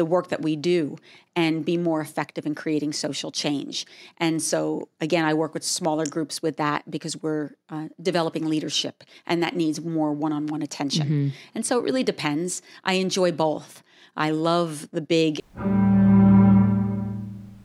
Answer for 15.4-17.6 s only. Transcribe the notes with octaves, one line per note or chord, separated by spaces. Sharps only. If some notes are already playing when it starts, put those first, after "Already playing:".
D2 A2 G3